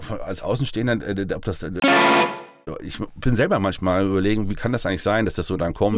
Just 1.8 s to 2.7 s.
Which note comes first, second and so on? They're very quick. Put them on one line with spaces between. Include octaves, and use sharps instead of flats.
C#4 F4 A3 B4